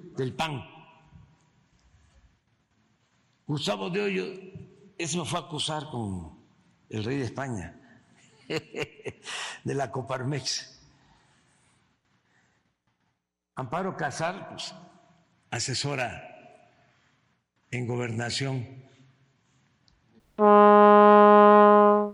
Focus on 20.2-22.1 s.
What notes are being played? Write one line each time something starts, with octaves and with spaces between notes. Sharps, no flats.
G#3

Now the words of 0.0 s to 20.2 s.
del PAN. Gustavo de Hoyo, me fue a acusar con el rey de España, de la Coparmex. Amparo Casar, pues, asesora en gobernación